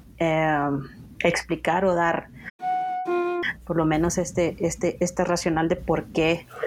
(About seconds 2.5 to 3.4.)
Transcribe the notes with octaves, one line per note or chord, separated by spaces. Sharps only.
F#5
F4